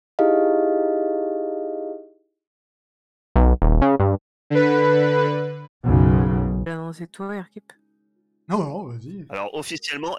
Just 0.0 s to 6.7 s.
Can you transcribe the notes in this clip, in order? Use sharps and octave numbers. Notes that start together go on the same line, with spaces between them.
D#4 E4 G4 G#4 D#5 F5
B1
D#1
C#3
G2
D3 B4
B1 F#2 C#3